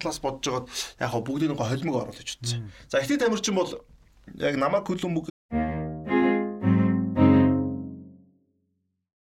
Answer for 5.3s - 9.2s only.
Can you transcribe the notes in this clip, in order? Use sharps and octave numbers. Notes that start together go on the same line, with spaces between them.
D#2 D#3 A#3
G#3 C4 F4 G#4
G#2 F#3 C4
F#2 C#3 G#3 C4 D#4